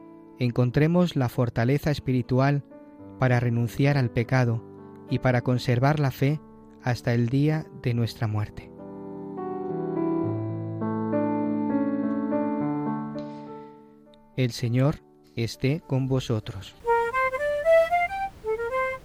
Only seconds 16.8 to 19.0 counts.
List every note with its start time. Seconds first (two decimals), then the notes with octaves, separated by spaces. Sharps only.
16.85 A#4
17.11 C5
17.32 C5
17.38 D5
17.64 E5
17.90 F5
18.08 G5
18.44 A4
18.56 A#4
18.69 C5